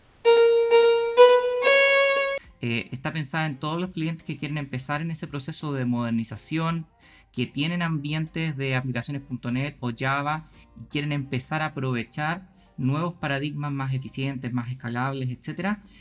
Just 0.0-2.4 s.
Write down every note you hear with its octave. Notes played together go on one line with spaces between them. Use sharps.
A#4
A#4
B4
C#5